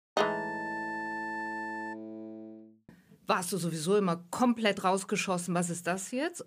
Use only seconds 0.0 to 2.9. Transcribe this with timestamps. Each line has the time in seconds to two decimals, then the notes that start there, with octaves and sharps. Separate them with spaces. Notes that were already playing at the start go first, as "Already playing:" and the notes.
0.17 A2 E3 G#3 D#4 A5